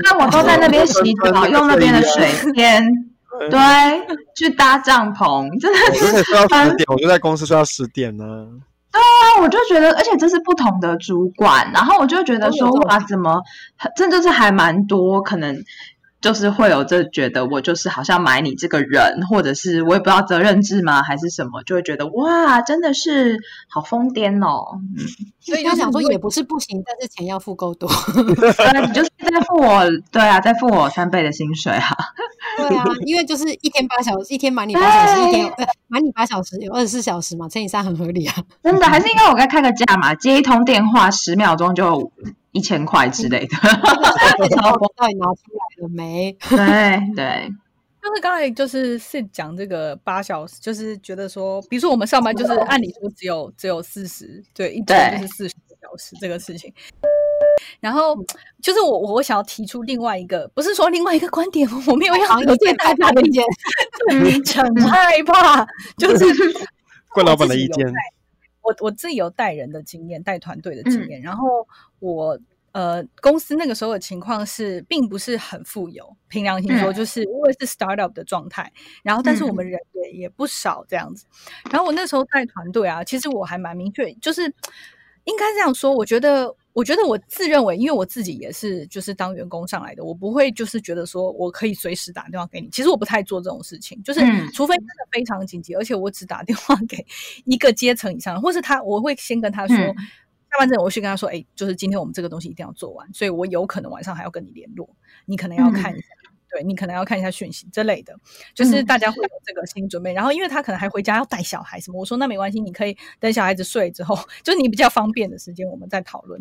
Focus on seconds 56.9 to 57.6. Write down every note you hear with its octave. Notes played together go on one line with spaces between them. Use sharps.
D5
D5